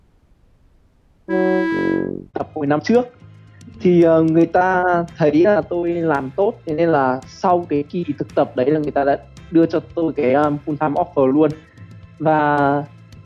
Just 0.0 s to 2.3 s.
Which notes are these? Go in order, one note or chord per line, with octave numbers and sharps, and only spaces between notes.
F#3 E4
F#1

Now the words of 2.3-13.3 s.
tập hồi năm trước. Thì uh, người ta thấy là tôi làm tốt thế nên là sau cái kỳ thực tập đấy là người ta đã đưa cho tôi cái um, full time offer luôn. Và